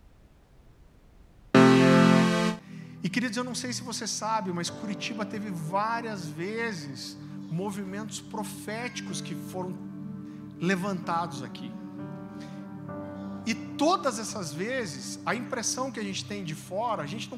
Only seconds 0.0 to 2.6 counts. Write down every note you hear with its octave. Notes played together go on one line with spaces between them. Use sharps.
C3 F3 A3